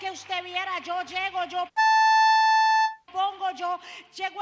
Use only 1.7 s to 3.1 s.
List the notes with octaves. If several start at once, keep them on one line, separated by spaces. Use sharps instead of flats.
A5